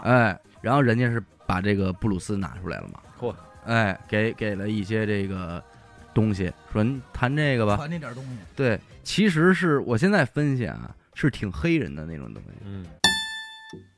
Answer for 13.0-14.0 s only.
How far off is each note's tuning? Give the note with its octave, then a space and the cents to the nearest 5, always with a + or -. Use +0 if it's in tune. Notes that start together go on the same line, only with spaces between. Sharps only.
A5 +5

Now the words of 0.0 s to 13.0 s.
哎，然后人家是把这个布鲁斯拿出来了嘛，嚯，哎，给给了一些这个东西，说你弹这个吧。传那点东西，对，其实是我现在分析啊，是挺黑人的那种东西，嗯，